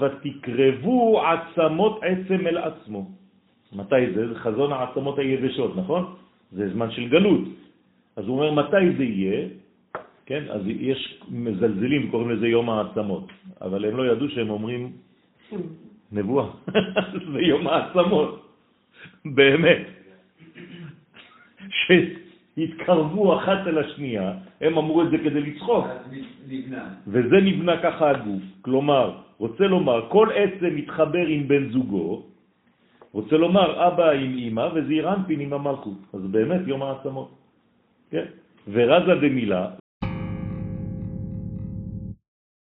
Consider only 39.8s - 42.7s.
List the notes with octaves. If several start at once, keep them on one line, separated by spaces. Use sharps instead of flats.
D1 G1 G#2 F3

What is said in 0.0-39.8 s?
ותקרבו עצמות עצם אל עצמו. מתי זה? זה חזון העצמות היבשות, נכון? זה זמן של גלות. אז הוא אומר, מתי זה יהיה? כן, אז יש מזלזלים, קוראים לזה יום העצמות, אבל הם לא ידעו שהם אומרים נבואה, זה יום העצמות, באמת. שהתקרבו אחת אל השנייה, הם אמרו את זה כדי לצחוק. וזה נבנה ככה הגוף. כלומר, רוצה לומר, כל עצם מתחבר עם בן זוגו, רוצה לומר אבא עם אמא וזעיר אנפין עם המלכות. אז באמת יום העצמות. כן? ורזה במילה,